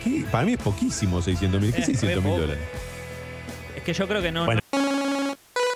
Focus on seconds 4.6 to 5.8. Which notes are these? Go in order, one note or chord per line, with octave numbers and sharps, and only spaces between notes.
C#4
B4